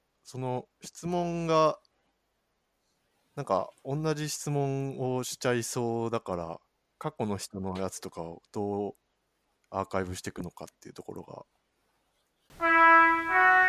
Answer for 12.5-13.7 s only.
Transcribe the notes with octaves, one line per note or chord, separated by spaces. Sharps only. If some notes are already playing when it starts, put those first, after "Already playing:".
E4
F#4